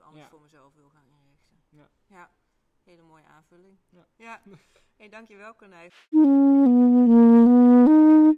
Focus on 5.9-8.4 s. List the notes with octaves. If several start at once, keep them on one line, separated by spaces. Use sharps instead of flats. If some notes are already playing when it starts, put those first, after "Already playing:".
D#4
C#4
B3
A#3
B3
D#4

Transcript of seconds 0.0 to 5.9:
anders Ja. voor mezelf wil gaan inrichten. Ja. Ja, hele mooie aanvulling. Ja. ja. Hey, dankjewel Cornij